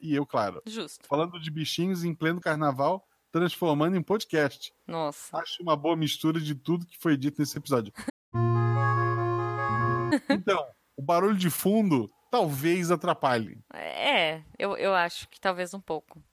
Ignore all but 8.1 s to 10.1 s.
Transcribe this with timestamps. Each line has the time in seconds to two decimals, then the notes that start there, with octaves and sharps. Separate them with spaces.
8.34 A#2 F4
8.54 G#4
8.76 C#5
8.96 F4
9.17 F4
9.38 G#4
9.58 C#5
9.69 A2
9.78 A#2 F4
9.89 B2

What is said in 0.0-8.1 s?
E eu, claro. Justo. Falando de bichinhos em pleno carnaval, transformando em podcast. Nossa. Acho uma boa mistura de tudo que foi dito nesse episódio.